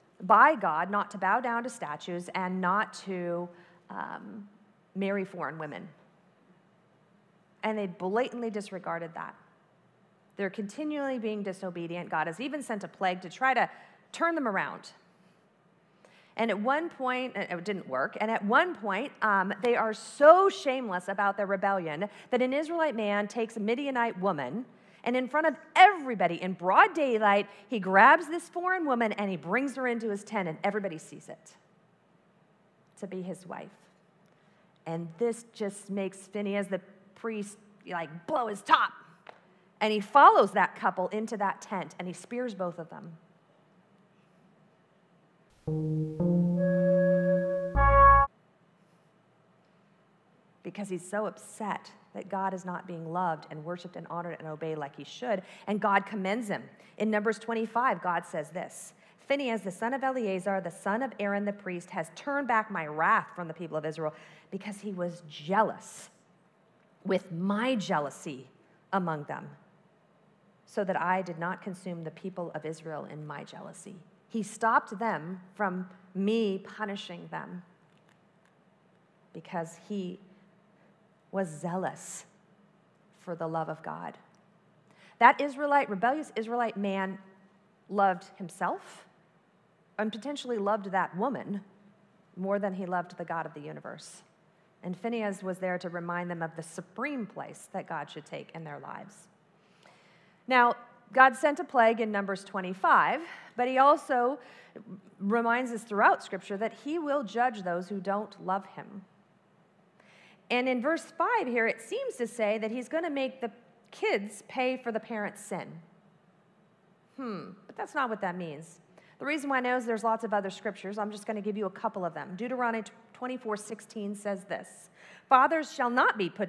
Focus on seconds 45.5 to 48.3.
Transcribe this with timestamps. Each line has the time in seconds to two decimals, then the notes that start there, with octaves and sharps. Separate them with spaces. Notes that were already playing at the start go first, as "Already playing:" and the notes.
45.68 D#3
46.20 F3
46.55 C#5
47.75 A1 C#4 C#5